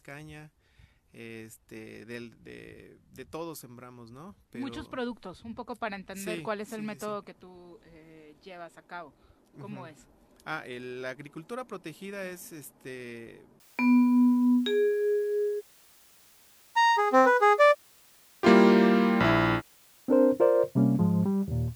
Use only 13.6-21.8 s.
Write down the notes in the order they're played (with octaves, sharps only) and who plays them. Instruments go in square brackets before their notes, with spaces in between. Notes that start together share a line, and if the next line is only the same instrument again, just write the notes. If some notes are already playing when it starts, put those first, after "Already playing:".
[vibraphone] B3
G#4
[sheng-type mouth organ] A#5
G#4
C4
B4
G#4
D5
[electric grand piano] G3 A#3 E4 F4 G4
A#1 E4
[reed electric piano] C4 D4 A#4 C5
F4 A#4 C5 D5
C3 G3 A#3 C#4
G#2 F3 G#3
G3
D#2 A#2